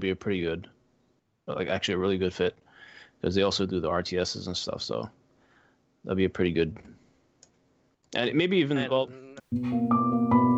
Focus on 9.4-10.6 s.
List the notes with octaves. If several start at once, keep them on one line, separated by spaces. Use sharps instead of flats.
B2
A#3
B2 D6
A#3
B2 B5